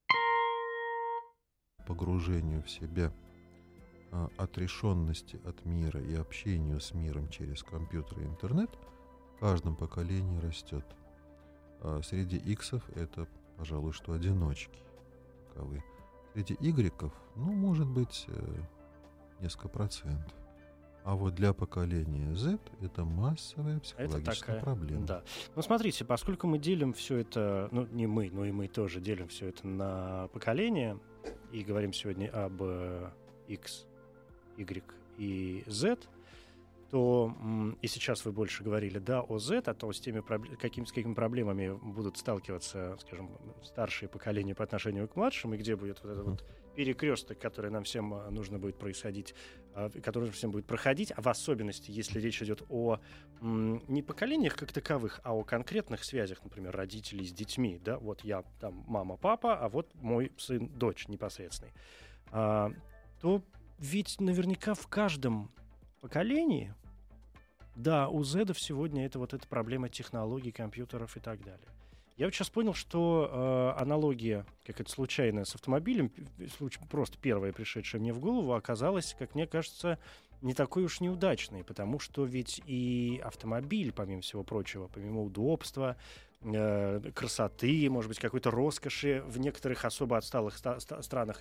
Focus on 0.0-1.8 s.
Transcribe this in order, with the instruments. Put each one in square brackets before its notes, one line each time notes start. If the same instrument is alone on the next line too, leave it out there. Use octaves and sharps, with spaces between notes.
[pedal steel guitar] A#4 C6